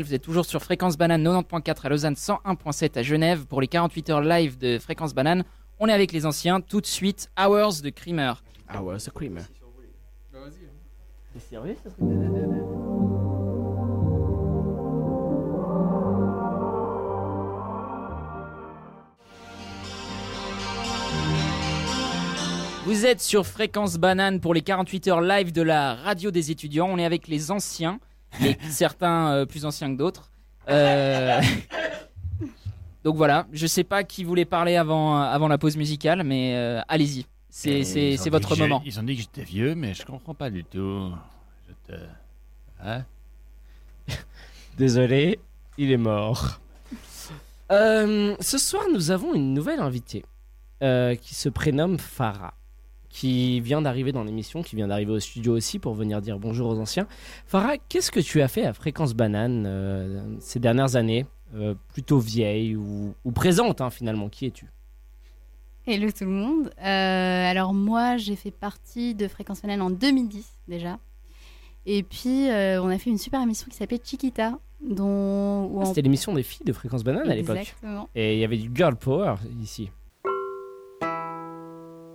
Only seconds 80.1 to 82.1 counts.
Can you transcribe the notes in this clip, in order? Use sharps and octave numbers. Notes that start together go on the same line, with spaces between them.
G4 B4 C6
E3 E4